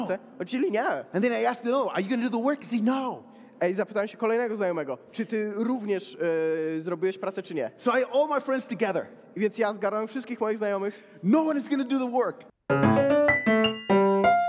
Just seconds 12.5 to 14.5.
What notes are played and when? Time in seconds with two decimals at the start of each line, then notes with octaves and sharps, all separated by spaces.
12.70 C#3
12.83 A2
12.96 C#4
13.10 D4
13.28 B6
13.46 A3
13.64 F7
13.90 G3
14.24 F5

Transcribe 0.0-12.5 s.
pracę? Odpowiedzieli nie. And then I asked them, no, Are you going to do the work? He said, No. Ej, zapytałem się kolejnego znajomego, czy ty również e, zrobiłeś pracę, czy nie. So I all my friends together. I więc ja zgarnąłem wszystkich moich znajomych, No one is to do the work.